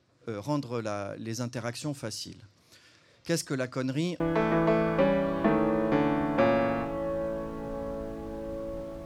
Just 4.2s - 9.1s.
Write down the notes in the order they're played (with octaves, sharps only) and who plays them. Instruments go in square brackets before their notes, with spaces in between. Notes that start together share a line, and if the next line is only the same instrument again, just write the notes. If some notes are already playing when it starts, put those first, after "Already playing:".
Already playing: [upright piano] E3 D4
[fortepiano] A3
[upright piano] E3
[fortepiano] A3
[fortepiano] G3 [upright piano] C#4
[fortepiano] D#3 [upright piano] A3
[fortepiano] D3 [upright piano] C#4
[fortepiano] A#2 [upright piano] C#4